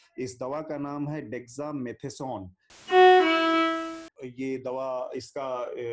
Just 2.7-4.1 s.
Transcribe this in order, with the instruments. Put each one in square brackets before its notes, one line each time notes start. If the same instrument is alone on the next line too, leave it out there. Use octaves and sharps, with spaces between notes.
[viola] F#4
E4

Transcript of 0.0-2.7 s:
इस दवा का नाम है डेक्सा मेथेसोन